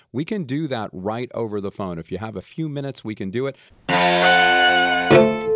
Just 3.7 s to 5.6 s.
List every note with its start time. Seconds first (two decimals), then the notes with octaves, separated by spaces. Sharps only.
3.89 F2 F3
4.22 F#5
5.11 D2 F3 A3 A4